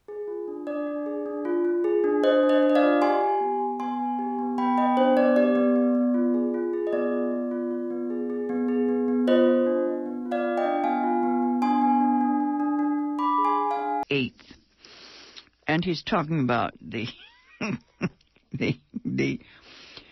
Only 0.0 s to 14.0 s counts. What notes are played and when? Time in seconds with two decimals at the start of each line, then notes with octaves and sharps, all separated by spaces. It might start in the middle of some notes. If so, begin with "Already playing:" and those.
0.08 G#4
0.27 F4
0.48 D4
0.67 D4 D5
0.86 D4
1.06 G#4
1.26 D4
1.45 F4
1.65 F4
1.84 G#4
2.04 D4
2.23 D4 C5 D#5
2.43 D4
2.49 C5 D#5
2.63 D4
2.70 D#5
2.75 D5 F5
2.82 F4
3.02 G4 G#5 C6
3.21 G4
3.41 B3
3.60 B3
3.80 B3 G#5 C6
3.99 B3
4.19 G4
4.39 B3
4.58 B3 G5 B5
4.78 B3 D#5 G5
4.97 D4 C5
5.17 B3 D5
5.36 G4 D5
5.55 B3
5.76 B3
5.95 B3
6.14 F4
6.34 G#4
6.54 F4
6.73 G#4
6.87 D#5
6.93 B3 D5
7.12 F4
7.31 B3
7.51 F4
7.71 F4
7.90 B3
8.10 G#4
8.30 G#4
8.49 B3
8.68 G#4
8.89 B3
9.08 B3
9.28 F4 C5 D#5
9.47 F4
9.66 D4
9.86 B3
10.06 B3
10.25 F4
10.31 D5 F5
10.45 F4
10.57 D#5 G5
10.64 D4
10.84 B3 F5 G#5
11.03 F4
11.23 B3
11.43 B3
11.62 D4 G#5 C6
11.82 B3
12.01 D4
12.21 D4
12.40 D4
12.60 D4
12.79 D4
12.99 D4
13.19 D4 B5 D6
13.38 G#4
13.44 G#5 C6
13.58 G#4
13.71 F5 G#5
13.77 D4